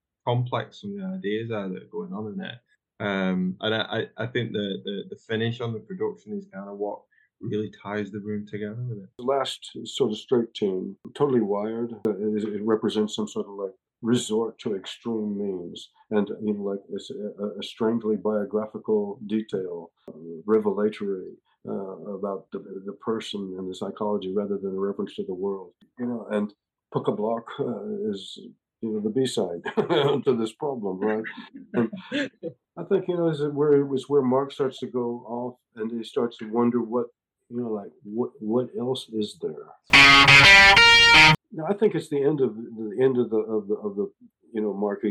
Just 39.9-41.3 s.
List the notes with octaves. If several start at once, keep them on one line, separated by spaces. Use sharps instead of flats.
C#3
C#3
G3
A#4
D#3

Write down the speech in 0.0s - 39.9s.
complex some of the ideas are that are going on in there. Um, and I, I think the, the, the finish on the production is kind of what really ties the room together with it. The last sort of straight tune, totally wired, it, it represents some sort of like resort to extreme means. And you know like it's a, a strangely biographical detail uh, revelatory uh, about the, the person and the psychology rather than a reference to the world. You know and Putta Block uh, is you know the b-side to this problem right? I think you know is where it was where mark starts to go off and he starts to wonder what you know like what what else is there?